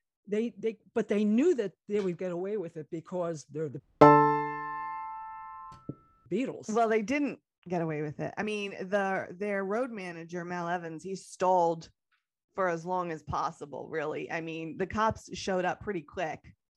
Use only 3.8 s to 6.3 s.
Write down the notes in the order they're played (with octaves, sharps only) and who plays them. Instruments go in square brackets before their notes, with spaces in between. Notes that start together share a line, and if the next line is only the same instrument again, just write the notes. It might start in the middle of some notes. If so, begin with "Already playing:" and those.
[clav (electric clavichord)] D3 [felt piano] A5 C6 E6